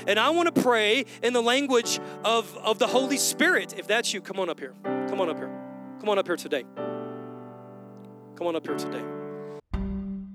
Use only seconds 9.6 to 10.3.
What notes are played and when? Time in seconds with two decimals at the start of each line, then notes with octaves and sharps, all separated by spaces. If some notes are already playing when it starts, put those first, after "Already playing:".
9.74 G3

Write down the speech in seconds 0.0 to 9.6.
And I want to pray in the language of, of the Holy Spirit. If that's you, come on up here. Come on up here. Come on up here today. Come on up here today.